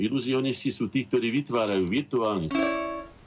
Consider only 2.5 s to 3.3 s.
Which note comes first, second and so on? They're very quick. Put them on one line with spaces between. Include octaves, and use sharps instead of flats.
C#4 E4 C#5 D5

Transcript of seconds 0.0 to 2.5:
iluzionisti sú tí, ktorí vytvárajú virtuálny